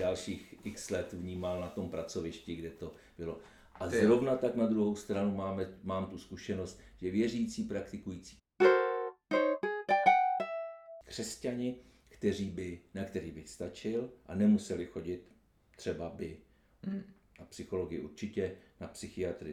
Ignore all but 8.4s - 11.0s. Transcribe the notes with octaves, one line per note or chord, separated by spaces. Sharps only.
F#4 A4 A#4 C5
D#4 C5 C#5
G#4
D5 G5
F#5 G5
E5